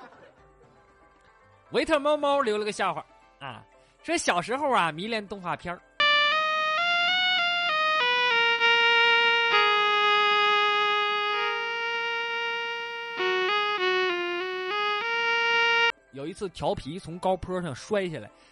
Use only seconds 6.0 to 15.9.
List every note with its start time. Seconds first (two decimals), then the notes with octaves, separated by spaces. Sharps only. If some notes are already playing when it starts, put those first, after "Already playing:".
Already playing: D5
6.32 D#5
6.78 F5
7.08 F#5
7.39 F5
7.69 D#5
8.00 B4
8.30 A#4
8.60 A#4
9.52 G#4
11.35 A#4
13.18 F#4
13.49 G#4
13.80 F#4
14.09 F4
14.40 F#4
14.71 G#4
15.01 A#4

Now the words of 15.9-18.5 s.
有一次调皮从高坡上摔下来，